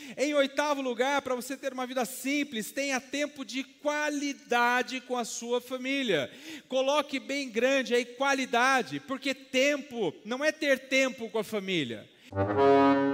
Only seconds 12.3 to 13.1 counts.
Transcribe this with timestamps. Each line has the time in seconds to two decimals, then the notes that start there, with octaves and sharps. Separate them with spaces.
12.33 G2
12.44 G#2
12.55 C#3